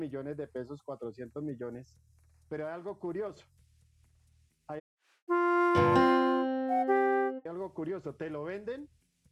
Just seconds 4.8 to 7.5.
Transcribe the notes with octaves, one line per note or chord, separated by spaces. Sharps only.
F4
G2 A#2 D3
C4
F#5
G4